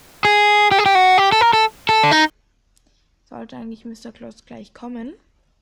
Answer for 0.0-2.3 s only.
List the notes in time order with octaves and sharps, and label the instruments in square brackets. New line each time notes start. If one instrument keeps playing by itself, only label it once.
[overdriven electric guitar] G#4
G4
G#4
G4
F#4
G4
A4
A#4
A4
A4
D4
D#4